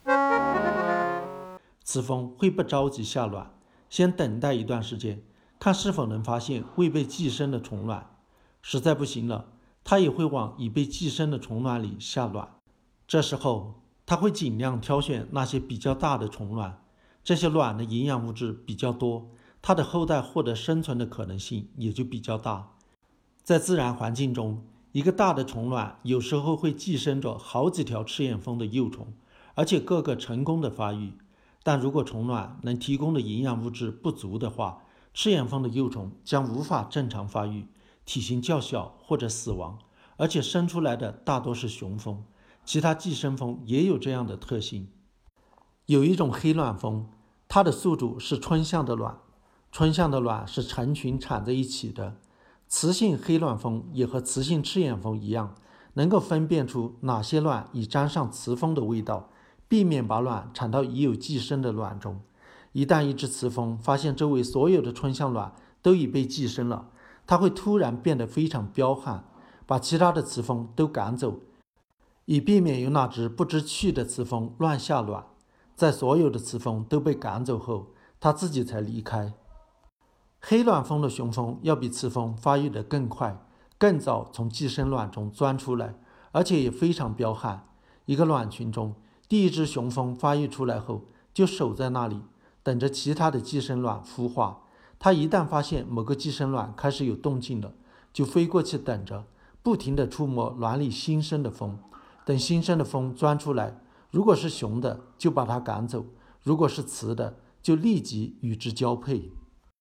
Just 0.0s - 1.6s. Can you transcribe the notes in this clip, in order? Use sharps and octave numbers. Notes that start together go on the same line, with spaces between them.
C#4 C5
D#2 A#4
G#3 F#4
F4
F3 F#4
F4
C#3
F#3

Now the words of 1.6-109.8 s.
雌蜂会不着急下卵，先等待一段时间，看是否能发现未被寄生的虫卵。实在不行了，它也会往已被寄生的虫卵里下卵。这时候，它会尽量挑选那些比较大的虫卵，这些卵的营养物质比较多。它的后代获得生存的可能性也就比较大。在自然环境中，一个大的虫卵有时候会寄生着好几条赤眼蜂的幼虫，而且个个成功的发育。但如果虫卵能提供的营养物质不足的话，赤眼蜂的幼虫将无法正常发育，体型较小或者死亡。而且生出来的大多是雄蜂。其他寄生蜂也有这样的特性。有一种黑卵蜂，它的宿主是春象的卵。春象的卵是成群产在一起的，雌性黑卵蜂也和雌性赤眼蜂一样，能够分辨出哪些卵已沾上雌蜂的味道，避免把卵产到已有寄生的卵中。一旦一只雌蜂发现周围所有的春象卵都已被寄生了，它会突然变得非常彪悍，把其他的雌蜂都赶走，以避免有哪只不知趣的雌蜂乱下卵。在所有的雌蜂都被赶走后，它自己才离开。黑卵蜂的雄蜂要比雌蜂发育得更快，更早从寄生卵中钻出来，而且也非常彪悍。一个卵群中，第一只雄蜂发育出来后，就守在那里，等着其他的寄生卵孵化。它一旦发现某个寄生卵开始有动静了，就飞过去等着，不停地触摸卵里新生的蜂。等新生的蜂钻出来，如果是雄的，就把它赶走；如果是雌的，就立即与之交配。